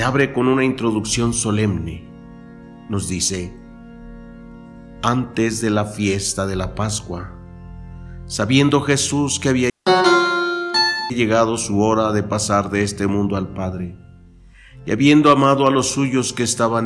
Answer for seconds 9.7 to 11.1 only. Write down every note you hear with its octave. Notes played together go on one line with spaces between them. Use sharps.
F#3
F4
A5